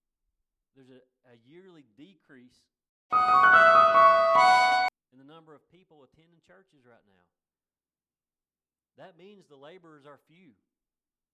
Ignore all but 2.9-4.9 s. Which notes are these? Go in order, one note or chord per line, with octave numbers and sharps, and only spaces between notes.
F#5 D#6
D#6
C#6
F#6
E5 E6
D#6
E5 C#6
F#5 B5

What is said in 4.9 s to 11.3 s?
in the number of people attending churches right now. That means the laborers are few.